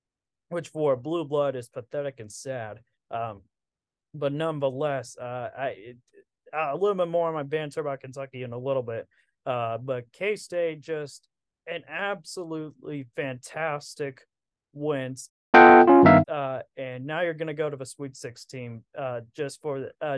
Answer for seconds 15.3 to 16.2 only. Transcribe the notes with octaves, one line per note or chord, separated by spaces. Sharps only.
B3 F4 A4 D#5 F#5 G5
C#4 F4
G2 D#3 B3 D#4 E5 F5